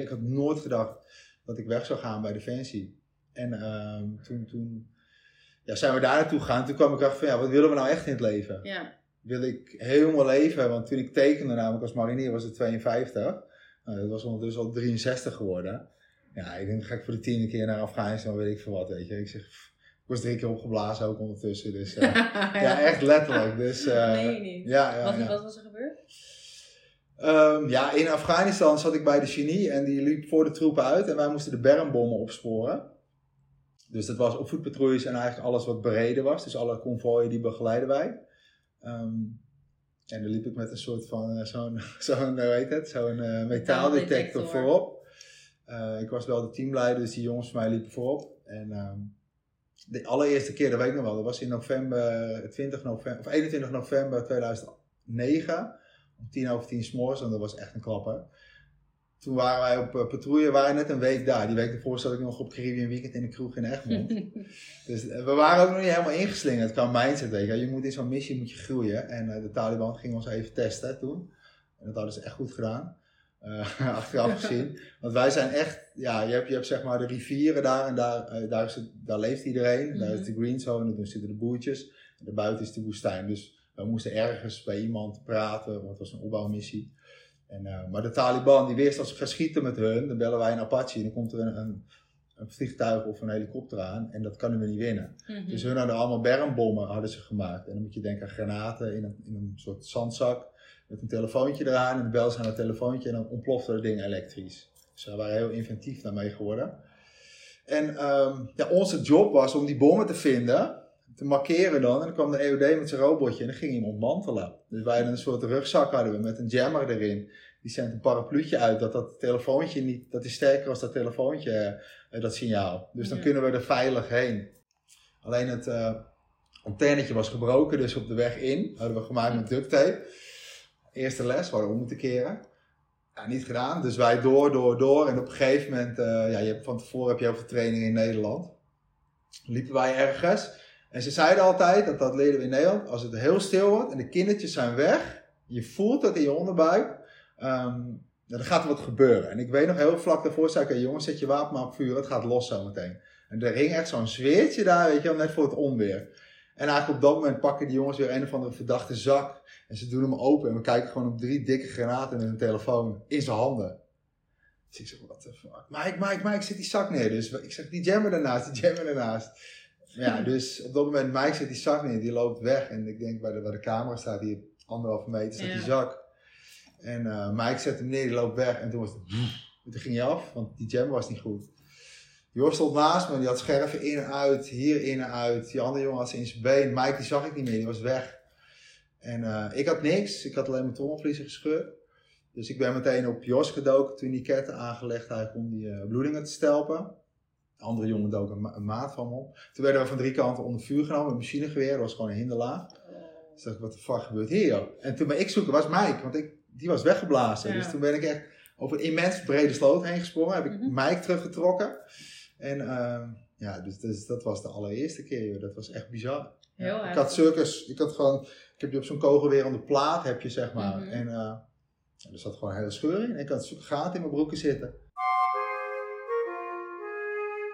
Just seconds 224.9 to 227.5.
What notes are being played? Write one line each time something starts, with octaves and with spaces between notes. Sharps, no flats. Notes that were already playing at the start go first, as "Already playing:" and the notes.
F#5 C6 D6
G#4 C5
A#4 C#6
F4
G#4